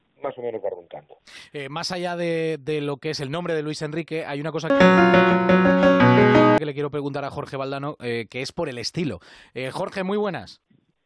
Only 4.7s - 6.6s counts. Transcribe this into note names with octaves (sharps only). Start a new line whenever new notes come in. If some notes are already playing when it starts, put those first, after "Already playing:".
Already playing: C#4
F#3
F4
F#3
F#3
F#3
C#4
C#4
B2
G#3
D#4